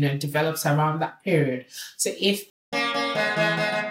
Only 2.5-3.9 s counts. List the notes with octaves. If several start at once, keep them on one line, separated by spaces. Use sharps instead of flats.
A#3 C#4
A#3 C#4
G#3 B3
E3 G#3
G#3 B3
G#3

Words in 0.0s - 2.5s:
know, develops around that period. So if